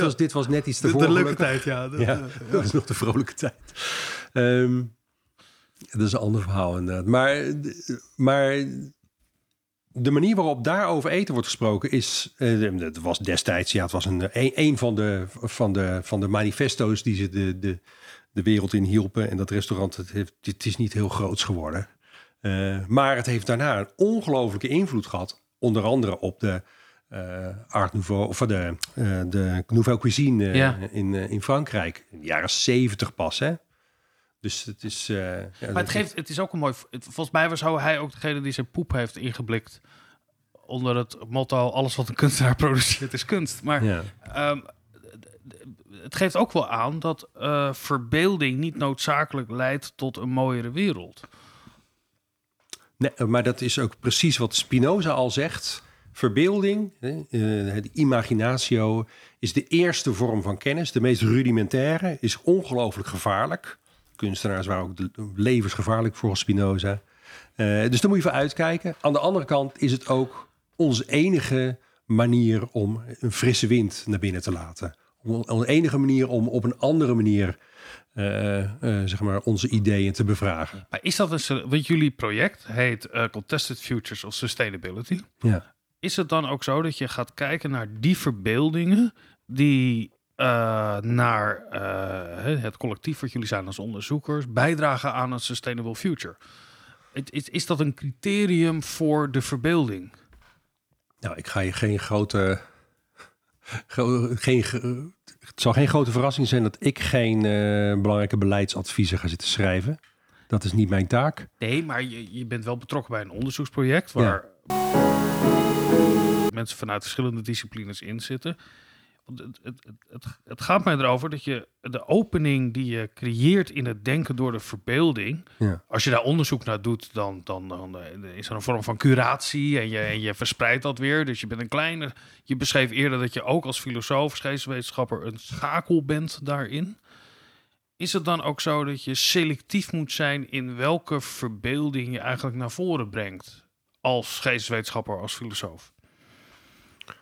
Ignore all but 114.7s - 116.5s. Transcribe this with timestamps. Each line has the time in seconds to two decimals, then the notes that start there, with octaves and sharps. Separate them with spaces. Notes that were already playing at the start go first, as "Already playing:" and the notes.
Already playing: C#2 F#4
114.93 E2 C#3 G#3 C#4 G#4
115.41 F#2 D3 A3 E4 G#4
115.88 G#2 E3 A3 G#4